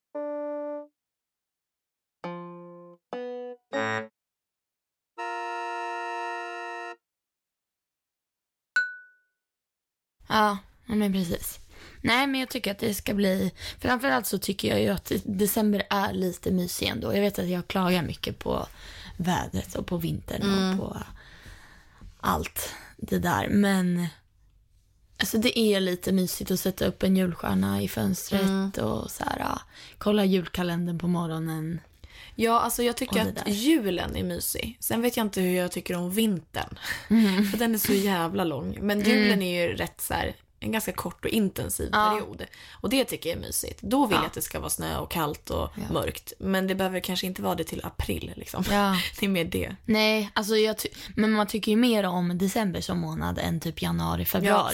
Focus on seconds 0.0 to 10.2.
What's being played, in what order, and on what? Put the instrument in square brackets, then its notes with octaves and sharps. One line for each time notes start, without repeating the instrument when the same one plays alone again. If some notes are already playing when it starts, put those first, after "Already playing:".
[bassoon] D4
[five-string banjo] F3
B3
[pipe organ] A2 A#6 [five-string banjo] C#4
[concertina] F4 A#4 A#5 E6
[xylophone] F#6